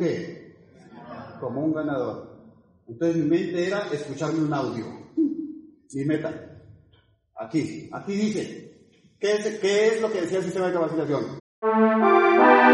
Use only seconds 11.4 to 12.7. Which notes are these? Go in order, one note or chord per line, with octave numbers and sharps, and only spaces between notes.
A3
F4 G4 D6
B3 D#4 G4 B4 G5 A5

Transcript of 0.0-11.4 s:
qué? Como un ganador. Entonces mi mente era escucharme un audio. Mi meta. Aquí, aquí dice, ¿Qué es, lo que decía el sistema de capacitación?